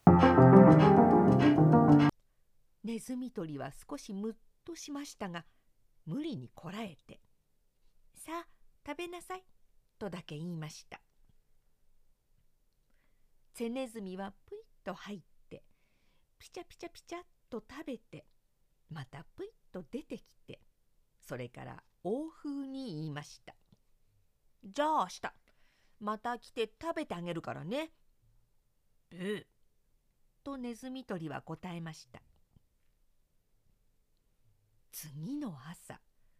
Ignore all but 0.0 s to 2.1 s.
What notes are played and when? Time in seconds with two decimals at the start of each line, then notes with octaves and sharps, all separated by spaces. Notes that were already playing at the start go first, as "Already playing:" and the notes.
0.07 F2
0.23 C4
0.38 C3
0.53 G3
0.67 D#3
0.83 G#4
0.97 A#3
1.13 F4
1.27 C3
1.42 D4
1.58 D#3
1.73 A#3
1.88 D3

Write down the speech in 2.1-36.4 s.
ネズミ捕りは少しむっとしましたが無理にこらえて「さあ食べなさい」とだけ言いました。ツェネズミはぷいっと入ってピチャピチャピチャっと食べてまたぷいっと出てきてそれから欧風に言いました「じゃあ明日。また来て食べてあげるからね」ブーとネズミ捕りは答えました。次の朝